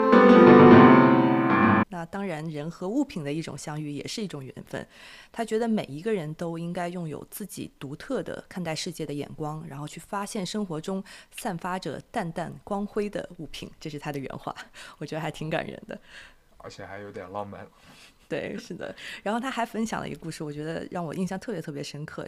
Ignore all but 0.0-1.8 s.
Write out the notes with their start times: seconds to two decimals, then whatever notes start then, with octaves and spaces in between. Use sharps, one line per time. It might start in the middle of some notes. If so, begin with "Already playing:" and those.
Already playing: A3 C4
0.12 G3 B3
0.29 B3
0.35 F3 A3
0.47 B2 D3
0.59 B2 D3
0.71 A2 C3
1.50 G2
1.62 A2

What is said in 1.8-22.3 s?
那当然，人和物品的一种相遇也是一种缘分。”他觉得每一个人都应该拥有自己独特的看待世界的眼光，然后去发现生活中散发着淡淡光辉的物品。这是他的原话，我觉得还挺感人的，而且还有点浪漫。对，是的。然后他还分享了一个故事，我觉得让我印象特别特别深刻。